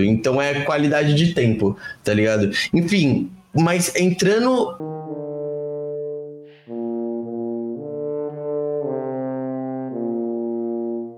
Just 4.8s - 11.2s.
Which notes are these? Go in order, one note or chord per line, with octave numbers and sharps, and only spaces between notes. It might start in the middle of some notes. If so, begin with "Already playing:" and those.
Already playing: D#3
D3
A#2
A#2
D3
D3
C3
A#2